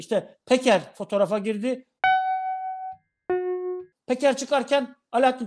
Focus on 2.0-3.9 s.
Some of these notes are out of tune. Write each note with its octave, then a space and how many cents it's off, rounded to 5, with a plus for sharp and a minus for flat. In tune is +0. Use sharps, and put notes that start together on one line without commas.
F#5 +30
F#4 -30